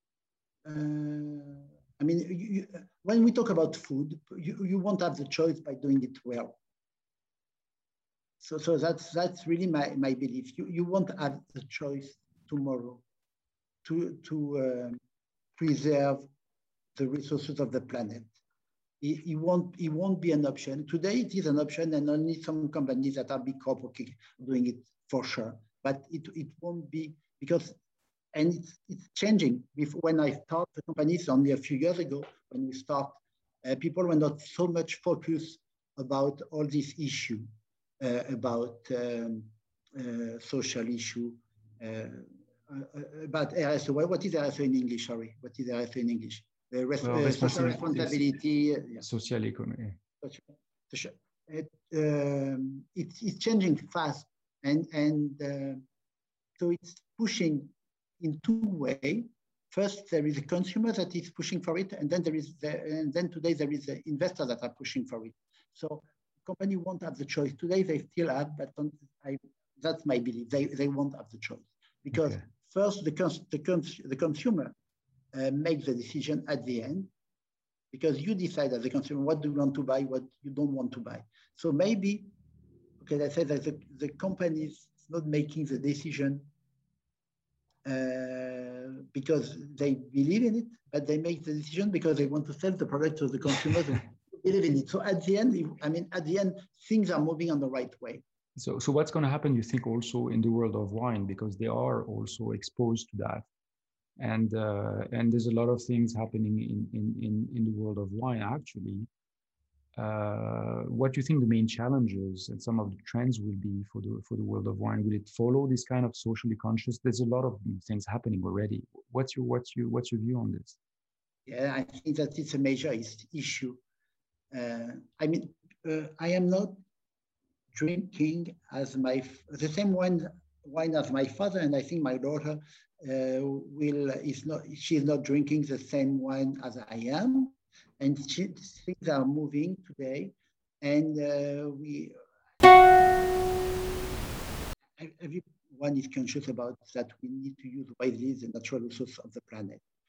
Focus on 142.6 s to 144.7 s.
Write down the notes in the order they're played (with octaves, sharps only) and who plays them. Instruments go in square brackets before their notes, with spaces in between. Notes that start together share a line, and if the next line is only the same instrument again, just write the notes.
[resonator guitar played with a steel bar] F#4 F5 F#5